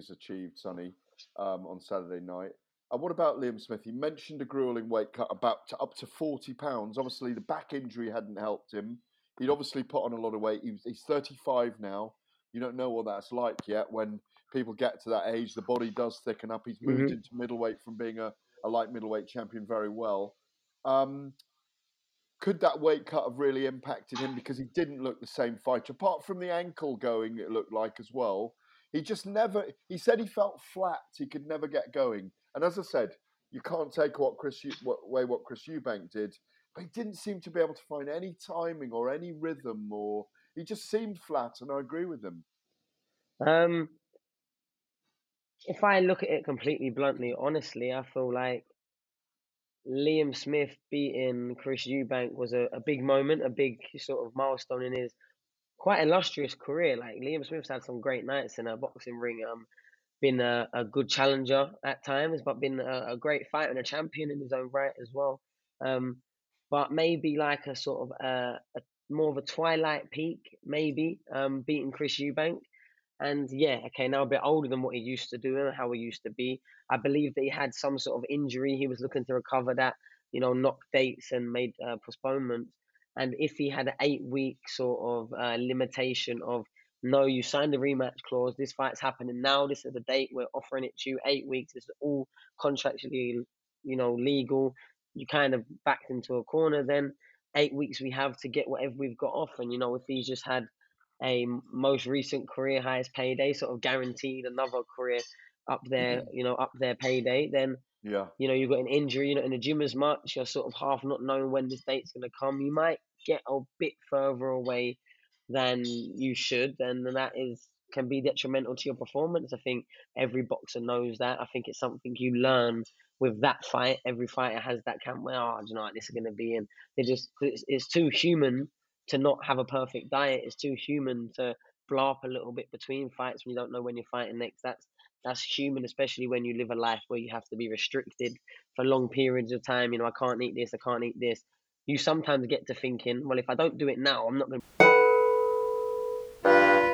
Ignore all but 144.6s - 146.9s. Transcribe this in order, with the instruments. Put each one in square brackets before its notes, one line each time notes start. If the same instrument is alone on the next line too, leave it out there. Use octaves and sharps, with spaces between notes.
[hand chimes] A4 B4 B5 [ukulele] F#5
[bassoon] G2 [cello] F4 B4